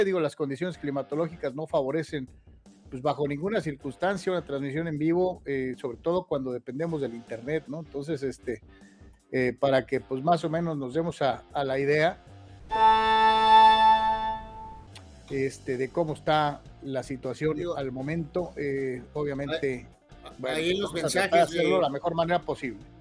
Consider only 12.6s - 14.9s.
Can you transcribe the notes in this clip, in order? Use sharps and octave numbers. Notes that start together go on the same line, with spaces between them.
A3 A5